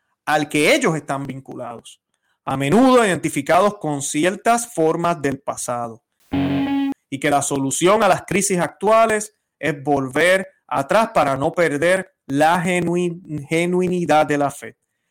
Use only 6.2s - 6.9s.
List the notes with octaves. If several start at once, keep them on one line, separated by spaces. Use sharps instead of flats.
F#2 C#3 C#4
C#4
C#4